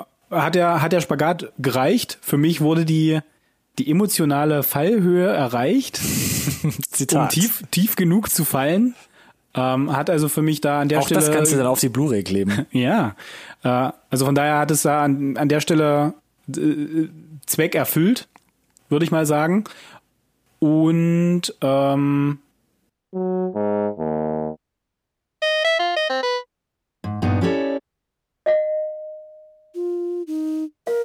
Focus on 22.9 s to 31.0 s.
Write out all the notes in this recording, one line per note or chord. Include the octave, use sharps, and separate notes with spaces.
F#3
G#2
D#2
D#5
E5
F4
D#5
C4
B4
G#2
G2 A#2 B3 D4 D#4
C#4 E4 G4 A4 C#5 D5
D#5 F5 F#5
F4
D#4
A#4 F5